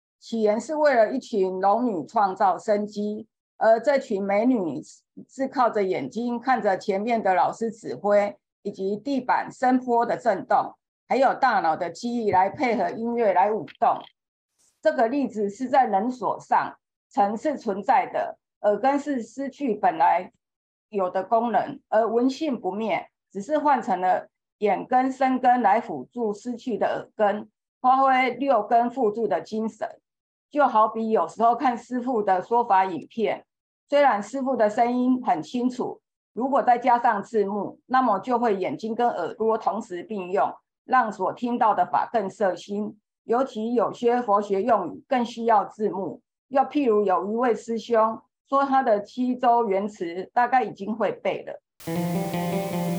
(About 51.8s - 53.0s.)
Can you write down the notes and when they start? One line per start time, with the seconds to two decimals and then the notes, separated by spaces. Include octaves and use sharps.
51.87 E3
51.96 F3
52.15 G3
52.34 F3
52.53 G3
52.73 F3